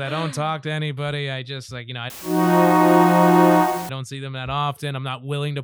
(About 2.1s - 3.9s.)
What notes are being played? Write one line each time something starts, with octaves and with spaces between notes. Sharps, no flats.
F3 D#4 F#4